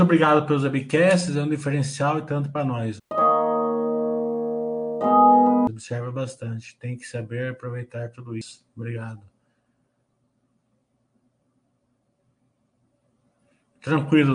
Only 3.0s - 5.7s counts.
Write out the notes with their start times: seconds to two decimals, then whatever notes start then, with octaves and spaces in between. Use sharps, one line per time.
3.11 D#5
3.18 D#3 A#3 C#5
5.01 B2 G#3 B3 D#5
5.46 B4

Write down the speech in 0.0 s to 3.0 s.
obrigado pelos webcasts, é um diferencial e tanto para nós.